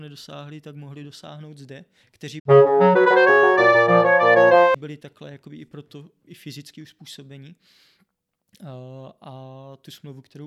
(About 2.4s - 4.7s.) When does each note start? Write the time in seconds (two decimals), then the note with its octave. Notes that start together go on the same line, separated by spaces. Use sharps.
2.48 C#3
2.64 C#3
2.80 F#3
2.94 F#3 B4
3.05 B4
3.10 F#3
3.16 C5
3.26 C#3 C#5
3.42 F#3
3.57 A#2 D5
3.73 A#2
3.88 F3 D5
4.04 F3 C#5
4.19 A#2 D5
4.35 F3 C#5
4.51 F3 C5